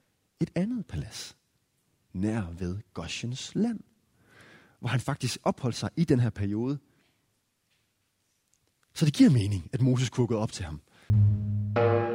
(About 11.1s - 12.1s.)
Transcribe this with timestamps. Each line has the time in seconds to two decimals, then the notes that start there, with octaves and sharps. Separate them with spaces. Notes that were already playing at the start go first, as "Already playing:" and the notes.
Already playing: G#2
11.76 A#2